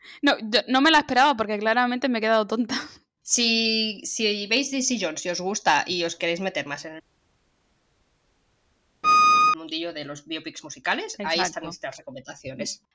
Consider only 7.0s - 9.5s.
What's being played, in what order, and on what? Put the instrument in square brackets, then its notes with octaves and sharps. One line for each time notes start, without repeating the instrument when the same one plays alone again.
[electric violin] D#6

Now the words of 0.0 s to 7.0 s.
No, yo no me la esperaba porque claramente me he quedado tonta. Si, si veis DC Jones, si os gusta y os queréis meter más en el